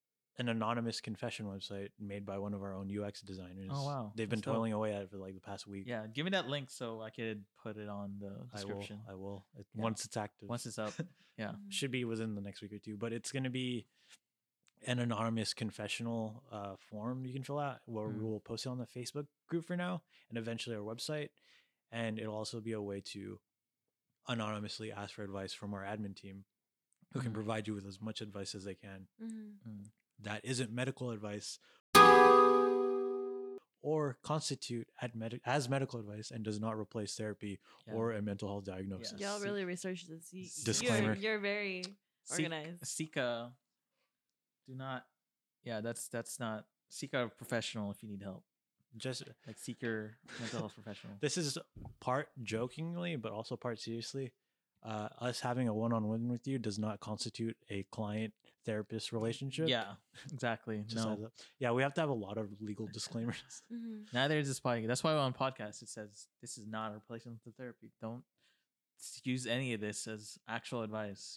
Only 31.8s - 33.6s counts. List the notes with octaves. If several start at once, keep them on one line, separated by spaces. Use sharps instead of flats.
B3 G4 G#4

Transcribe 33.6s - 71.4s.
or constitute at med- as medical advice and does not replace therapy Yeah. or a mental health diagnosis. Y'all See- really researched this. You, Disclaimer. You're, you're very Seek- organized. Seek a. Do not. Yeah, that's that's not. Seek a professional if you need help. Just Like seek your mental health professional. this is part jokingly, but also part seriously. Uh, us having a one-on-one with you does not constitute a client-therapist relationship. Yeah, exactly. No, a- yeah, we have to have a lot of legal disclaimers. Mhm. neither is this podcast. That's why on podcast it says this is not a replacement for therapy. Don't use any of this as actual advice.